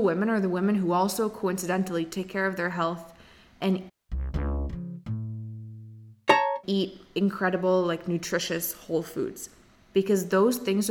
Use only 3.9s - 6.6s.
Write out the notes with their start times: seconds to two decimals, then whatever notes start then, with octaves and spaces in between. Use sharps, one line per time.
4.12 C2
4.34 C#2 D4
4.69 C#3 F3
5.06 A2
6.29 C#5 A5 A#5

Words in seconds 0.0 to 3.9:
women are the women who also coincidentally take care of their health and